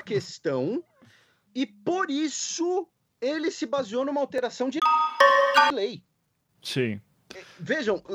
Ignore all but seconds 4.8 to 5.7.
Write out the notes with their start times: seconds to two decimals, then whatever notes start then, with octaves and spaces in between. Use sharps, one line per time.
4.82 A#5 D#6
5.20 C#5 C6 C#6 A6 A#6
5.55 A5 D6 F#6 G6 F7